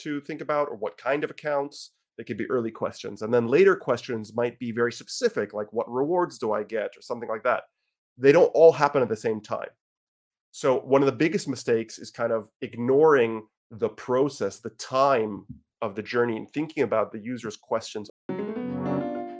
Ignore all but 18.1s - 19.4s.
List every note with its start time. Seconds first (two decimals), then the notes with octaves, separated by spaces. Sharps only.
18.29 F#3
18.39 G#3
18.47 A3
18.56 F#2 C#3 F#3 B3
18.86 D4
19.01 F4
19.15 F4